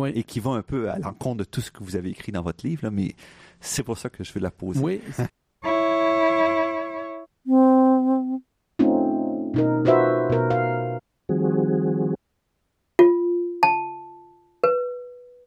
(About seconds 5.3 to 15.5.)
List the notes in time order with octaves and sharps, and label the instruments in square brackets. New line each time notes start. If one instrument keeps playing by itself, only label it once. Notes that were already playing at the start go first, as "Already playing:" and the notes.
[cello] E4 C#5
[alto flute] C4
[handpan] A3 C4 C#4 D#4 F4
B2 D#4 A#4
F4 F#4 B4 C5 E5
B2 A#4
F5
[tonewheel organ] D#3 F3 G3 C4 F#4 G#4
[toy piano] F4
A5
B4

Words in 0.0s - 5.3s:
et qui va un peu à l'encontre de tout ce que vous avez écrit dans votre livre, là, mais c'est pour ça que je vais la poser. Oui.